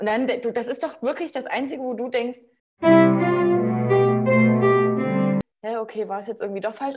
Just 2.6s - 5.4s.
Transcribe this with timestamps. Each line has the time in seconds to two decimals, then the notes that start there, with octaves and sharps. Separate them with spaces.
2.83 C3 G3 E4
3.19 F4
3.54 B2 A3
3.90 G4
4.26 B2 A3 C5
4.62 G4
4.97 D3 G3 C4